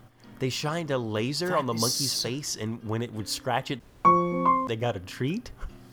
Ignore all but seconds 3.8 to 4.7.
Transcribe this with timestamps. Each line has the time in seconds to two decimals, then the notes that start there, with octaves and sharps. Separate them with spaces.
4.05 F3 C#6
4.32 C4
4.45 C6